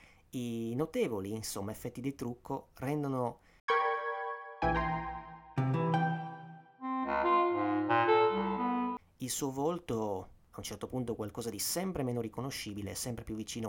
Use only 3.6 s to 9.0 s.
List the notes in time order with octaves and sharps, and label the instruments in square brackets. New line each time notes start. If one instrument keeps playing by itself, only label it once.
[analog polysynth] A#4 D5 G5 B5 C#6 G#6
A#1 E3 G5 G#5
G5 A#5 C6
[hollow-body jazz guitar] C3
E3
G5
[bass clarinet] C4
C#2
F4
G#2
A#2
A4
C2
B3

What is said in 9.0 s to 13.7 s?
il suo volto a un certo punto qualcosa di sempre meno riconoscibile, sempre più vicino